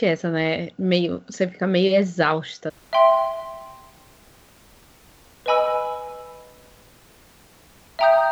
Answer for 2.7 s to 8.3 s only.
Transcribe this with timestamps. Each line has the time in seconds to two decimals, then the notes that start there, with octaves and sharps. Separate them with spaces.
2.93 E5 G5 C6
5.46 B4 D#5 G#5 B5 E6
7.99 E5 G5 A#5 D#6 G6